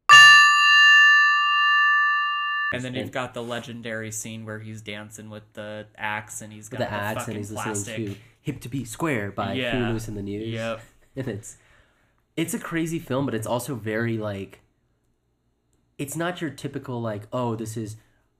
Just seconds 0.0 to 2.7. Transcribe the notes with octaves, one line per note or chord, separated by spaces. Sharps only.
D6 A6 F7